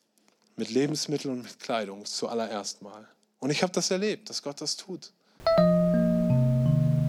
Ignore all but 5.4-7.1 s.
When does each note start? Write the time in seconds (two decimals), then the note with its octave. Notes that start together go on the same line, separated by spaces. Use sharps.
5.47 E5
5.58 F3 D#5
5.94 A#3
6.30 C3
6.66 D#3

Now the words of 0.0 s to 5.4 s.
Mit Lebensmitteln und mit Kleidung zuallererst mal. Und ich habe das erlebt, dass Gott das tut.